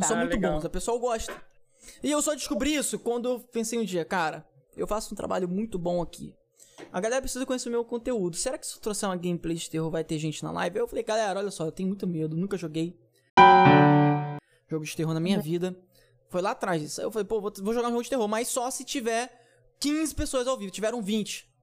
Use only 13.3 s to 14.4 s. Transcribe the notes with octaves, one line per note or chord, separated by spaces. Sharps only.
F#3 G5 B5
D3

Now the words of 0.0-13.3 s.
São muito ah, bons, a pessoa gosta. E eu só descobri isso quando eu pensei um dia, cara, eu faço um trabalho muito bom aqui. A galera precisa conhecer o meu conteúdo. Será que se eu trouxer uma gameplay de terror vai ter gente na live? Eu falei, galera, olha só, eu tenho muito medo, nunca joguei